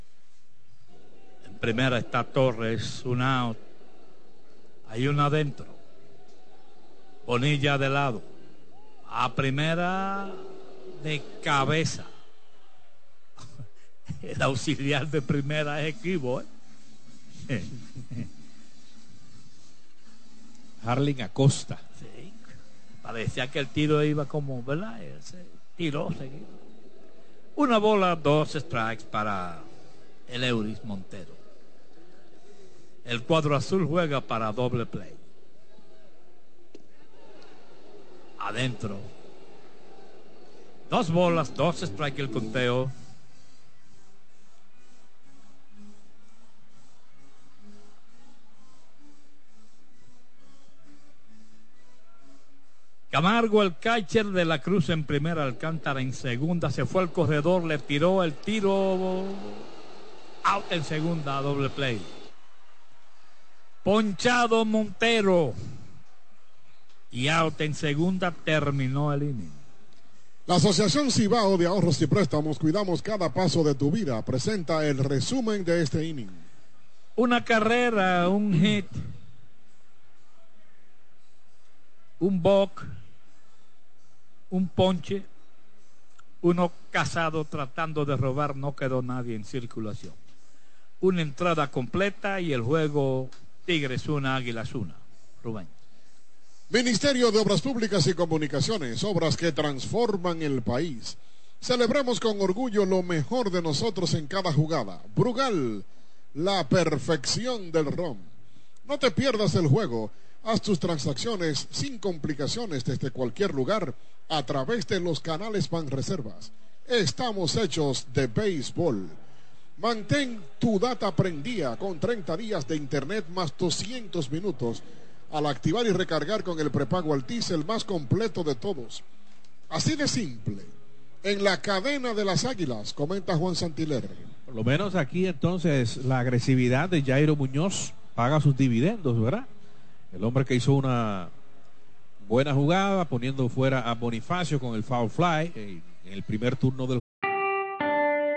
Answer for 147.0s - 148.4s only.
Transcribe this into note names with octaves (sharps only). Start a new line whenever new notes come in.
G4
D4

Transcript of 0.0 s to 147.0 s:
En primera está Torres, un out. Hay uno adentro. Bonilla de lado. A primera de cabeza. El auxiliar de primera es equivo. ¿eh? Harling Acosta. Sí. Parecía que el tiro iba como, ¿verdad? Ese tiró seguido. Una bola, dos strikes para el Euris Montero. El cuadro azul juega para doble play. Adentro. Dos bolas, dos strikes el conteo. Camargo, el catcher de la Cruz en primera, Alcántara en segunda, se fue al corredor, le tiró el tiro out en segunda, doble play. Ponchado Montero y out en segunda terminó el inning. La Asociación Cibao de Ahorros y Préstamos, cuidamos cada paso de tu vida, presenta el resumen de este inning. Una carrera, un hit, un bock, un ponche, uno casado tratando de robar, no quedó nadie en circulación. Una entrada completa y el juego Tigres una, Águilas una. Rubén. Ministerio de Obras Públicas y Comunicaciones, obras que transforman el país. Celebremos con orgullo lo mejor de nosotros en cada jugada. Brugal, la perfección del ROM. No te pierdas el juego. Haz tus transacciones sin complicaciones desde cualquier lugar a través de los canales Banreservas. Estamos hechos de béisbol. Mantén tu data prendida con 30 días de internet más 200 minutos al activar y recargar con el prepago Altis el más completo de todos. Así de simple. En la cadena de las águilas, comenta Juan Santiler. Por lo menos aquí entonces la agresividad de Jairo Muñoz paga sus dividendos, ¿verdad? El hombre que hizo una buena jugada poniendo fuera a Bonifacio con el foul fly en el primer turno del